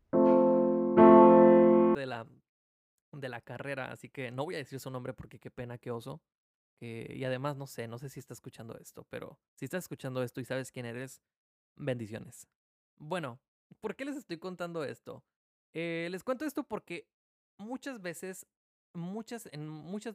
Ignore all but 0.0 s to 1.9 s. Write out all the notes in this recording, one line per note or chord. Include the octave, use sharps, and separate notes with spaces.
F3 A3 C4
F3 A3 C4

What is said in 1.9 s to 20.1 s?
de la, de la carrera, así que no voy a decir su nombre porque qué pena, qué oso. Y además no sé, no sé si está escuchando esto, pero si estás escuchando esto y sabes quién eres, bendiciones. Bueno, ¿por qué les estoy contando esto? Eh, les cuento esto porque muchas veces muchas, en muchas